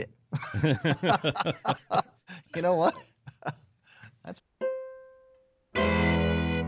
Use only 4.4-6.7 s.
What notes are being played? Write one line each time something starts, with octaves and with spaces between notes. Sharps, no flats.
C5
E2 E3 G#3 G4 B4 C5 E5 C6